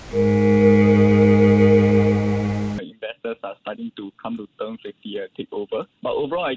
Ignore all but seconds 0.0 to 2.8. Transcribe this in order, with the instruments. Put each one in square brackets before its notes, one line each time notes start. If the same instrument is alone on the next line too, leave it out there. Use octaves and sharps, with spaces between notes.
[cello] G#2 [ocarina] A#4